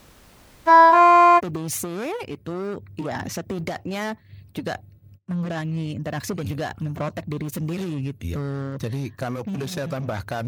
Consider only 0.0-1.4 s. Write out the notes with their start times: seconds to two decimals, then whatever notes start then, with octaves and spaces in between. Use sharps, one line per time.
0.67 E4
0.92 F4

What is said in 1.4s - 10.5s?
TBC itu ya setidaknya juga mengurangi interaksi dan juga memprotek diri sendiri gitu. Jadi kalau boleh saya tambahkan